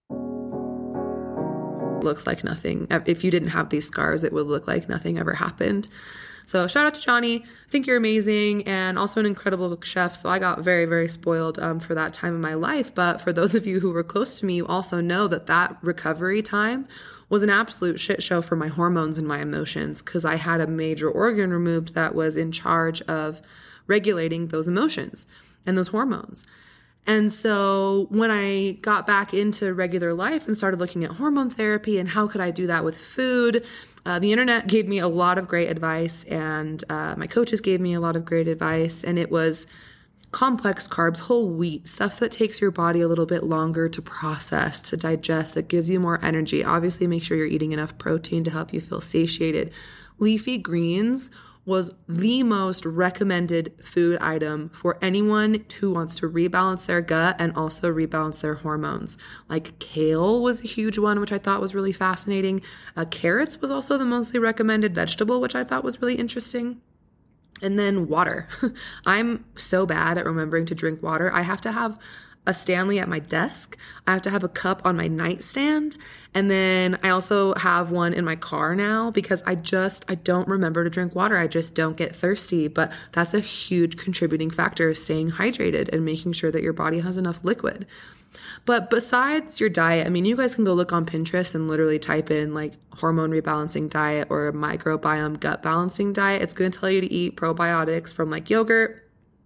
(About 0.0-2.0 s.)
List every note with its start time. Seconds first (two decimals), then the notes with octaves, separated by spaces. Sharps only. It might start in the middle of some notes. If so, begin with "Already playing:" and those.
0.10 E2 B2 G#3 C#4 F#4
0.52 E2 B2 G#3 C#4 F#4
0.94 E2 B2 G#3 C#4 F#4
1.37 C3 D#3 F#3 A#3 C#4
1.79 C3 D#3 F#3 A#3 C#4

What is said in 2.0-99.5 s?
looks like nothing. If you didn't have these scars, it would look like nothing ever happened. So shout out to Johnny. I think you're amazing and also an incredible chef. So I got very, very spoiled um, for that time in my life. But for those of you who were close to me, you also know that that recovery time was an absolute shit show for my hormones and my emotions because I had a major organ removed that was in charge of regulating those emotions and those hormones. And so when I got back into regular life and started looking at hormone therapy and how could I do that with food, uh, the internet gave me a lot of great advice, and uh, my coaches gave me a lot of great advice. And it was complex carbs, whole wheat, stuff that takes your body a little bit longer to process, to digest, that gives you more energy. Obviously, make sure you're eating enough protein to help you feel satiated. Leafy greens was the most recommended food item for anyone who wants to rebalance their gut and also rebalance their hormones. Like kale was a huge one, which I thought was really fascinating. Uh, carrots was also the mostly recommended vegetable, which I thought was really interesting. And then water. I'm so bad at remembering to drink water. I have to have a Stanley at my desk. I have to have a cup on my nightstand. And then I also have one in my car now because I just I don't remember to drink water. I just don't get thirsty, but that's a huge contributing factor is staying hydrated and making sure that your body has enough liquid. But besides your diet, I mean, you guys can go look on Pinterest and literally type in like hormone rebalancing diet or microbiome gut balancing diet. It's going to tell you to eat probiotics from like yogurt,